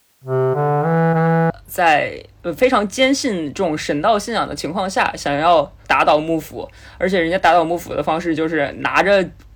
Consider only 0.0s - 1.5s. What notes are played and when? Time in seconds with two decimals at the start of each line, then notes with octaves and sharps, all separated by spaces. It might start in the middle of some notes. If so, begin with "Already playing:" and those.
0.24 C3
0.54 D3
0.84 E3
1.14 E3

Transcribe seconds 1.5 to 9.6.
在非常坚信这种神道信仰的情况下，想要打倒幕府。而且人家打倒幕府的方式就是拿着